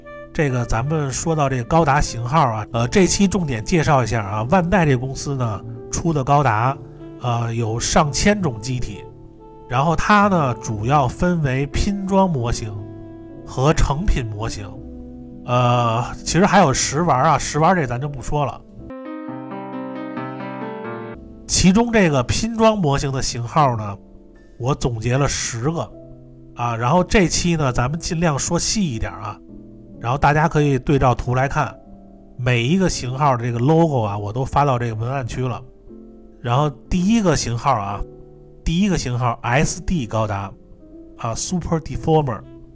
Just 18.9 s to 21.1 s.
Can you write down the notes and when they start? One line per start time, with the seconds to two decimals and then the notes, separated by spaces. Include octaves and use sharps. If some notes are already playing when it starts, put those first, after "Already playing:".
Already playing: C4
19.05 D#4
19.28 C3
19.51 G3
19.73 C4
19.95 D#4
20.17 C3
20.40 G3
20.61 A3
20.84 A#2